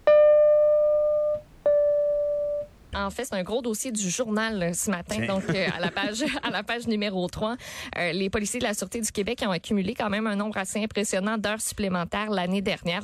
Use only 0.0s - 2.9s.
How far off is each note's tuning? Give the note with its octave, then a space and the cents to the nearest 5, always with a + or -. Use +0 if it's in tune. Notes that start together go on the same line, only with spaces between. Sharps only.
D5 +35
D5 -5